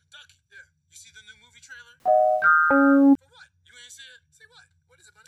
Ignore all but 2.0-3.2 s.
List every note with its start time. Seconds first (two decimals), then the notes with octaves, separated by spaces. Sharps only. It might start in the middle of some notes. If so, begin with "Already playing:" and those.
2.06 D#5 F#5
2.42 D#6 F6 G6
2.70 C#4